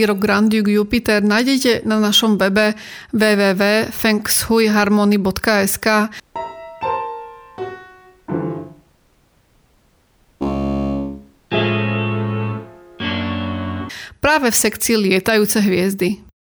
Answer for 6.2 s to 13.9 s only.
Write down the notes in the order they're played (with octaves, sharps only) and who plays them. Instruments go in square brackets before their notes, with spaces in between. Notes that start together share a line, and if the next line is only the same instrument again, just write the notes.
[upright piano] E5 A#5
A#4 C5 A5 E7
F#4
G2 D3 E3 F3
[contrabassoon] C#2
[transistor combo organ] A2 [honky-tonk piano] F3 G#4 E5 [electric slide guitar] G#3 C#4
[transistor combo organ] F#2 [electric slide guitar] A#3 C#4 D4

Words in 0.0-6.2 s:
rok Grand Duke Jupiter, nájdete na našom webe www.fengshuiharmony.sk